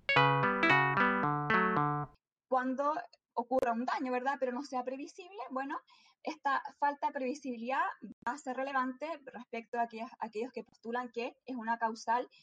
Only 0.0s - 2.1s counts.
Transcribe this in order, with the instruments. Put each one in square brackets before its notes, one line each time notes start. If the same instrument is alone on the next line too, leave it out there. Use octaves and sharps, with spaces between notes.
[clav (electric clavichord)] C#5
C#3 B4
G3 B3
E4
C#3 F#4
G3 B3
D3
F#3 A3
D3